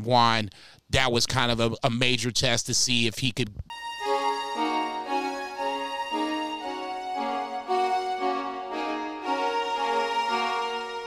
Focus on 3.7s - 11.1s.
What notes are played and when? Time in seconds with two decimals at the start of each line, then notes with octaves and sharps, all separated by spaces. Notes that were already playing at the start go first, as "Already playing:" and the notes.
Already playing: A#5
4.02 C#4 G#4
4.55 A#3 D#4 F#4
5.06 C#4 F#4 G#5
5.58 C#4 G#4 A#5
6.10 A#3 D#4 G#4
6.62 C#4 F#4 F#5
7.15 A#3 C#4 G#4
7.67 A#3 F#4 F#5
8.19 A#3 C#4 F#4
8.71 A#3 D#4 G#4
9.23 C#4 F#4 A#4
9.75 A#3 C#4 G#4
10.28 A#3 F#4